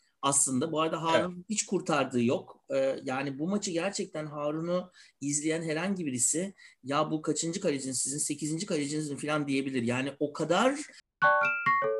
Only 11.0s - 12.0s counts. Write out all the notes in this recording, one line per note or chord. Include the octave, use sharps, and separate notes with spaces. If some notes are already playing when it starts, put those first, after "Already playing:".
D5 G5 A5 C#6 F#6
F6 D7 E7
C#6 A#6 C7
A4 C#5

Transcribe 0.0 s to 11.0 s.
aslında. Bu arada Harun evet. hiç kurtardığı yok. Ee, yani bu maçı gerçekten Harun'u izleyen herhangi birisi ya bu kaçıncı kaleciniz sizin sekizinci kaleciniz mi falan diyebilir. Yani o kadar